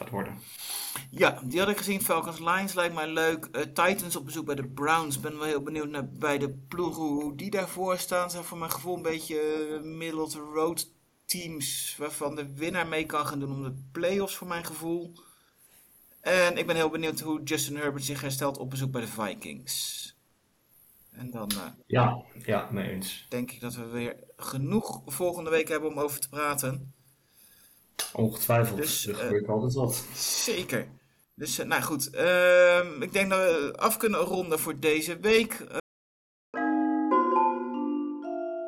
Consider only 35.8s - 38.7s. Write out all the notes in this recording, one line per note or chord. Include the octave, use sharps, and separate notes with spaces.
C4 D#4 A#4 D5 F5 G#5
B3 F4 F#4 B4 C5
C5 A5
D4
F4 E5 F5